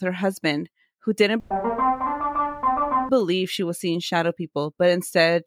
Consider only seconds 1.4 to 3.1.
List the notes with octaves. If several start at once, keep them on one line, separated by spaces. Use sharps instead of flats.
G3
A#3
C4
C4
D4
D4
D4
C4
D4
C4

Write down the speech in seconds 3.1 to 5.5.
believe she was seeing shadow people, but instead